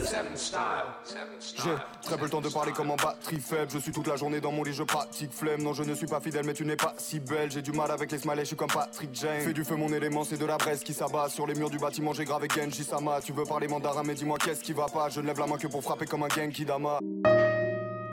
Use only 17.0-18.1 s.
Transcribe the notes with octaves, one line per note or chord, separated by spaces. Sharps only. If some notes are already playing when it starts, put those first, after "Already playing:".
Already playing: G3 D#4
A#2 D#5
F#3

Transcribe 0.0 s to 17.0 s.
Seven style. Seven J'ai très peu le temps de parler comme en batterie faible. Je suis toute la journée dans mon lit, je pratique flemme. Non, je ne suis pas fidèle, mais tu n'es pas si belle. J'ai du mal avec les smileys, je suis comme Patrick Jane. Fais du feu, mon élément, c'est de la braise qui s'abat. Sur les murs du bâtiment, j'ai gravé Genji Sama. Tu veux parler mandarin, mais dis-moi qu'est-ce qui va pas? Je ne lève la main que pour frapper comme un Genki Dama.